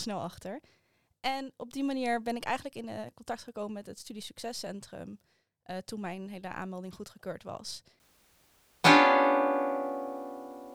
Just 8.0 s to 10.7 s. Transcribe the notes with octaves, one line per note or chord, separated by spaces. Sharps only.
B3 C#4 D4 F4 G4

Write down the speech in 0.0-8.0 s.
snel achter. En op die manier ben ik eigenlijk in contact gekomen met het Studie Succescentrum toen mijn hele aanmelding goedgekeurd was.